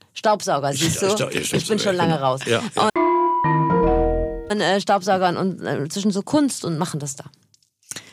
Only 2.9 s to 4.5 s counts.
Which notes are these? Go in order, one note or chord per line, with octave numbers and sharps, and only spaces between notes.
D#4 F4 E5 B5 D6
D#3 C4 E4
F3 A#4
E1 E4 D#5 F#5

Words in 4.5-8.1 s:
Und äh, Staubsaugern und äh, zwischen so Kunst und machen das da.